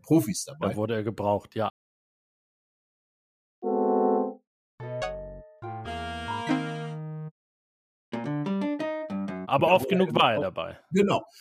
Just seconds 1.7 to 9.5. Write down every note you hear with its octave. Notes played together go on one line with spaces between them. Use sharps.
G#3 B3 C4 F#4 A4
B2 A4 D#5
F#1 C#5 F#5 D#6
A2 F4 G5
E2 A#3 G#4
G#2 A#5 B5
D#3 C4 D#4 B6
A#2
D3
G3
D4
D#4
G2
F#2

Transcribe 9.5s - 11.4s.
Aber oft genug war er dabei. Genau.